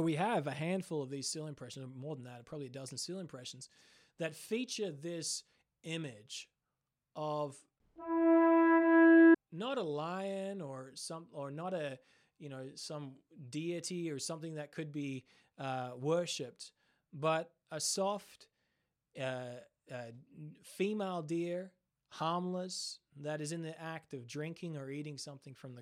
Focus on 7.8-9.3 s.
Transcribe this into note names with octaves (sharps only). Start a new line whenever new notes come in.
E4
E4